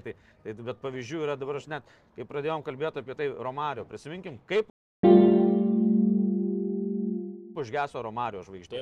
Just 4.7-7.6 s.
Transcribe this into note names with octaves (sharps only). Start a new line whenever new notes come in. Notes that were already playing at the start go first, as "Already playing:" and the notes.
G3 A3 F4 G4